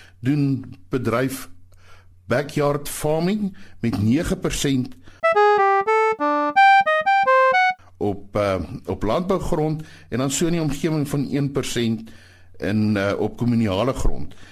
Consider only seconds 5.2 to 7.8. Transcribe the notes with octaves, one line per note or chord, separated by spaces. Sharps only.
E5
G#4
G4
A4
D4
G5
D#5
G5
C5
F#5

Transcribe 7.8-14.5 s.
op uh, op landbougrond en dan so in die omgewing van 1% in uh, op kommunale grond.